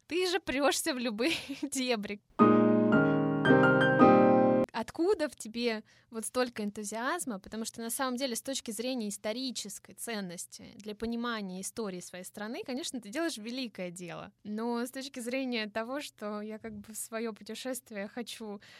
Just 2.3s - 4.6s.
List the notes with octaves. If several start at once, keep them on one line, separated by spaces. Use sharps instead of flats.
A#2 G#3 D#4 D#6
D#3 G#3 C#4 F6
C3 D#3 G3 C4 G6
F6
G6
A#2 G3 C4 D#4 D#6